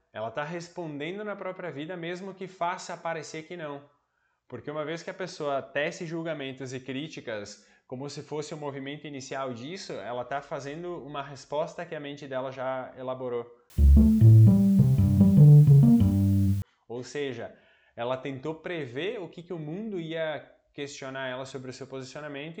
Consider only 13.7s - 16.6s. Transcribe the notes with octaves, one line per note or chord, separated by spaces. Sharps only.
C#2
A3
A2
G3
C3
G2
G3
D3
C#3
A#3
G2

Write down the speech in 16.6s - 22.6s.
Ou seja, ela tentou prever o que, que o mundo ia questionar ela sobre o seu posicionamento